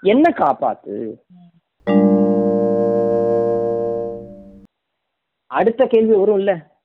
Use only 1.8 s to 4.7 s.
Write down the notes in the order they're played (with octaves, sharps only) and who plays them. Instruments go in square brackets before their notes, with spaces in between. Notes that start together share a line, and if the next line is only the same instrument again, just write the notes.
[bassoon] A#2 [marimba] G3 G#3 D4